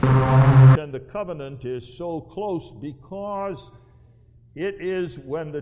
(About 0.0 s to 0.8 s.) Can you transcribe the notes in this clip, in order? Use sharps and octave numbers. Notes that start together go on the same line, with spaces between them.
C3
C3
C3
C#3
C3